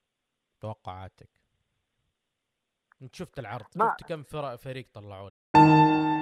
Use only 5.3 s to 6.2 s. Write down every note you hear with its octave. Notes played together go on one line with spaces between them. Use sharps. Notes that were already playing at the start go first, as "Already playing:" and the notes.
D#3 A5